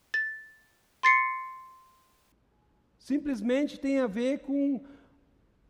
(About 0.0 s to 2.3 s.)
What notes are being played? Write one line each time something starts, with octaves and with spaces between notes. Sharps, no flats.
A6
C6 A6 C7 C#7